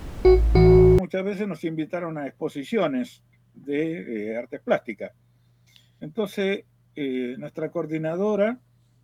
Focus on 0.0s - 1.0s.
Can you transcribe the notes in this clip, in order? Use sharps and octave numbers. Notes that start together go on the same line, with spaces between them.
A1 F#4
A2 E3 F#4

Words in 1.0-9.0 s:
muchas veces nos invitaron a exposiciones de eh, artes plásticas. Entonces, eh, nuestra coordinadora